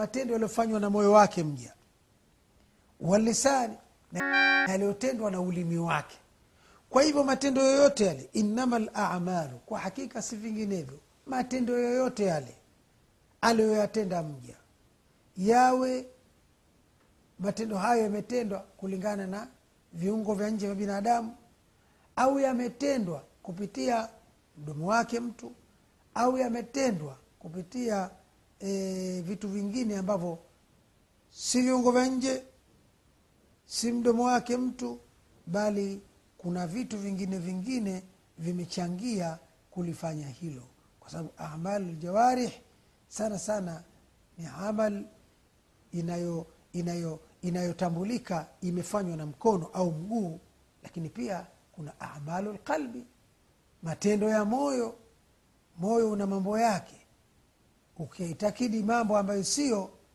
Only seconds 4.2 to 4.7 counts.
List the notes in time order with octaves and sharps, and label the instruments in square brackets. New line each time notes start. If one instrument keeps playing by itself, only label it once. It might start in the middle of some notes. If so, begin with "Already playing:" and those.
Already playing: [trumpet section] C#4 F#4
G5